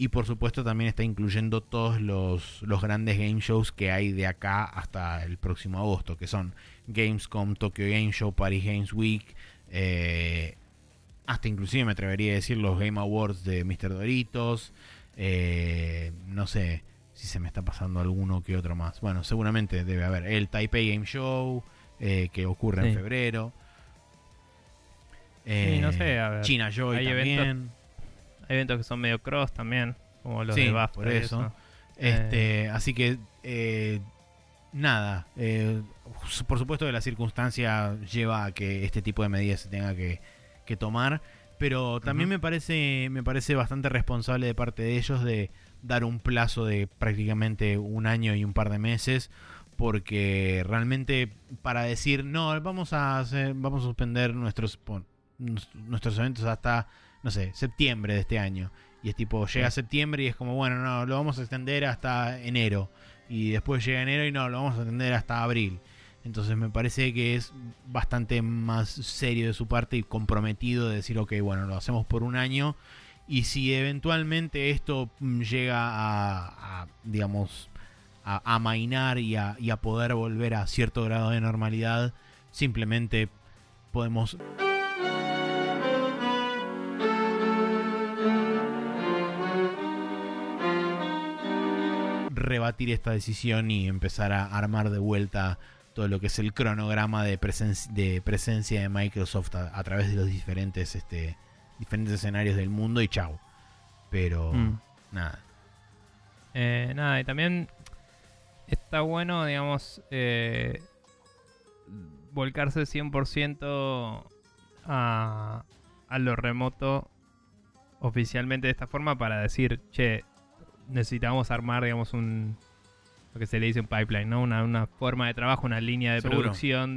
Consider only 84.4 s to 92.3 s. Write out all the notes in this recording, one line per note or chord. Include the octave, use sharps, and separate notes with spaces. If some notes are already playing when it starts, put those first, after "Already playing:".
Already playing: D3 G3 B3
G4 G5
D#3 F#3 A3 C#4 F#4 F#5
C4 C5
B3 B4
F#3 A#3 C#4
A3 A4
A3 A4
D3 F#3 A3 A#3 D4 A4
F3 F4
F#3 F#4
G3 B3 D4 D#4
F3 F4
D#4
G3 B3 D4 D#4
D#4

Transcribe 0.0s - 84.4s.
y por supuesto también está incluyendo todos los, grandes game shows que hay de acá hasta el próximo agosto, que son Gamescom, Tokyo Game Show, Paris Games Week, eh, hasta inclusive me atrevería a decir los Game Awards de Mr. Doritos, eh, no sé, si se me está pasando alguno que otro más. Bueno, seguramente debe haber el Taipei Game Show, eh, que ocurre en febrero. sí, no sé, a ver. China Joy hay también. Eventos, hay eventos que son medio cross también, como los de BAFTA por eso. Este, eh. Así que, eh, nada. por supuesto que la circunstancia lleva a que este tipo de medidas se tenga que, tomar. Pero también me parece me parece bastante responsable de parte de ellos de dar un plazo de prácticamente un año y un par de meses porque realmente para decir no vamos a vamos a suspender nuestros nuestros eventos hasta no sé septiembre de este año y es tipo llega septiembre y es como bueno no lo vamos a extender hasta enero y después llega enero y no lo vamos a extender hasta abril. Entonces me parece que es bastante más serio de su parte y comprometido de decir ok bueno lo hacemos por un año y si eventualmente esto mm, llega a, digamos, a, y a, y a poder volver a cierto grado de normalidad, simplemente podemos